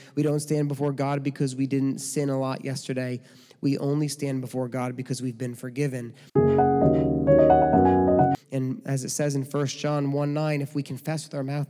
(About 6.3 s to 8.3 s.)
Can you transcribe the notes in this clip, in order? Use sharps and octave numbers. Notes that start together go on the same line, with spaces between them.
F#1 F#2 C#3 G#4
F#5
D#2 C#3 F#3 C#4 D#5
D#2 D#3 F#3 C#4 C#5
D#5
F#5
F#5
F#2 F#3 B3 F#5
G#5
D#5
C#3 F#5